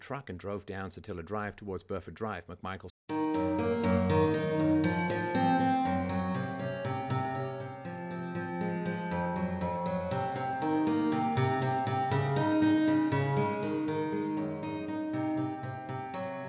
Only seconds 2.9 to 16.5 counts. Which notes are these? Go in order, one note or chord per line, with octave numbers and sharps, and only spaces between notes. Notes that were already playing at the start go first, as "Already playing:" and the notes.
D#3
F#2
A#3
F#2
D#3
D#4
F#2
F3
F3
C4
C4
F#2
F#3
C3
C#4
C3
C3
C#4
C3
F3
C4
F3
G#3
F3
F2
F#3
F2
F#3
C3
C3
D#3
A#3
C3
C3
C3
C3
C#3
D#4
D#4
C#3
C#3
G#3
D#3
D#3
G#3
F#2
D#4
D#4
C3
C3
C3
C3
F#3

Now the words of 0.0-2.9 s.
truck and drove down Satilla Drive towards Burford Drive. McMichael